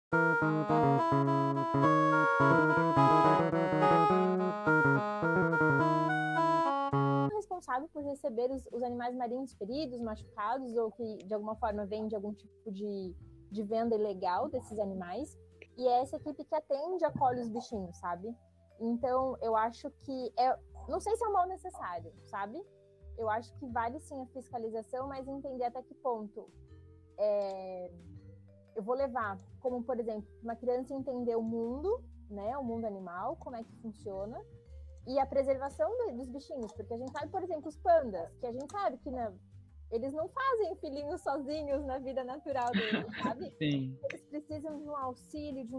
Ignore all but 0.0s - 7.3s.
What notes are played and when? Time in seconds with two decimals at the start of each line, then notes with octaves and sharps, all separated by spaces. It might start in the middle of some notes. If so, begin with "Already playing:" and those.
0.13 E3 A#4
0.41 D#3 G#3
0.69 D#3 A#3
0.83 C#3
0.98 E4
1.12 C#3
1.26 E4
1.55 E4
1.74 C#3
1.82 D#3 C#5
2.12 A#4
2.40 C#3 E4
2.51 E3
2.58 D#3
2.68 E4
2.77 E3
2.97 C#3 G#4
3.10 D#3
3.24 D#3 F#3
3.39 E3
3.52 E3 F#3
3.72 D#3
3.81 G#4
3.91 E3
4.10 F#3 G#3
4.38 G#3
4.66 D#3 A#4
4.85 C#3
4.95 G#3
5.22 E3 A#4
5.36 F#3
5.42 E3
5.52 A#4
5.61 D#3
5.70 C#3
5.79 D#3 E4
6.08 F#5
6.36 E4
6.65 C#4
6.92 C#3 C#4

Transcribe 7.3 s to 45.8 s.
responsável por receber os, os, animais marinhos feridos, machucados, ou que de alguma forma vende algum tipo de, de venda ilegal desses animais. E é essa equipe que atende, acolhe os bichinhos, sabe? Então, eu acho que é. Não sei se é um mal necessário, sabe? Eu acho que vale sim a fiscalização, mas entender até que ponto. É, eu vou levar, como por exemplo, uma criança entender o mundo, né, o mundo animal, como é que funciona, e a preservação dos bichinhos, porque a gente sabe, por exemplo, os pandas, que a gente sabe que né, eles não fazem filhinhos sozinhos na vida natural deles, sabe? Sim. Eles precisam de um auxílio, de um